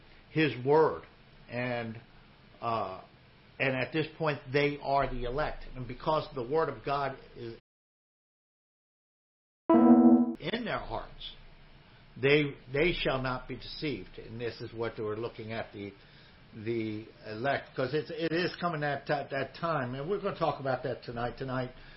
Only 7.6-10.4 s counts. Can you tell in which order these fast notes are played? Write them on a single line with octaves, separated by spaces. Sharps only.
E4 A#3 B3